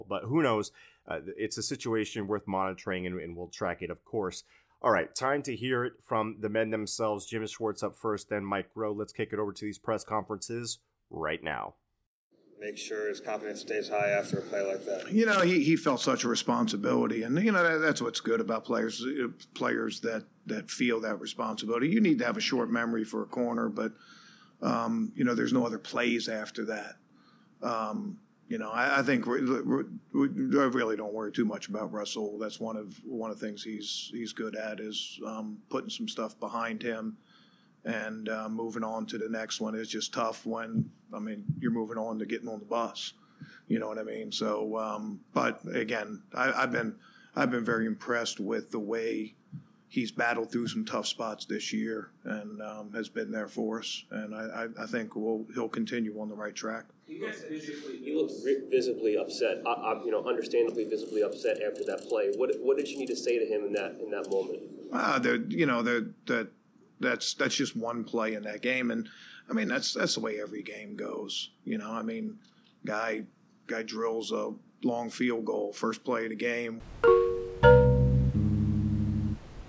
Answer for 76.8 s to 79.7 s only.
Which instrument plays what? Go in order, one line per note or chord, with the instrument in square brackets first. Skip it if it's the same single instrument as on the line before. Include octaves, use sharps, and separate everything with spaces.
[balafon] F#4 A#4
[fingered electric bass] C2 B2 [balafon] B4 D5 A#5
[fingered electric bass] D2 G#2